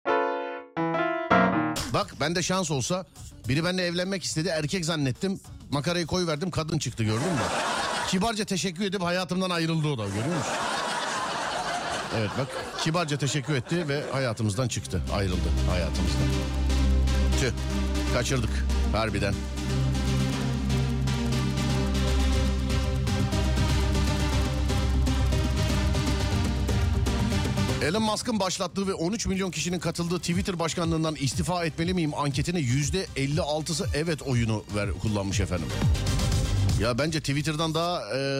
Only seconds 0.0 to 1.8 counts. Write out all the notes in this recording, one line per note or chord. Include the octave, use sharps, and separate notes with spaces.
C#4 F4 A4 B4
E3
E4 F4
B1 F#2 A#3 C4 E5 F5
A#2 D#3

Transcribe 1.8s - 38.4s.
Bak bende şans olsa biri benimle evlenmek istedi erkek zannettim makarayı koy verdim kadın çıktı gördün mü? Kibarca teşekkür edip hayatımdan ayrıldı o da görüyor musun? Evet bak kibarca teşekkür etti ve hayatımızdan çıktı ayrıldı hayatımızdan. Tüh kaçırdık harbiden. Elon Musk'ın başlattığı ve 13 milyon kişinin katıldığı Twitter başkanlığından istifa etmeli miyim anketine %56'sı evet oyunu ver, kullanmış efendim. Ya bence Twitter'dan daha e,